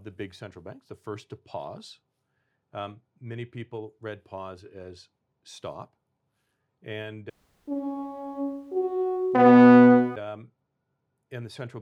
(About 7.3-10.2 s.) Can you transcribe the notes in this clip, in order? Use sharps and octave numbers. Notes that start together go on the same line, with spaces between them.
C#4
F#4
B2 B3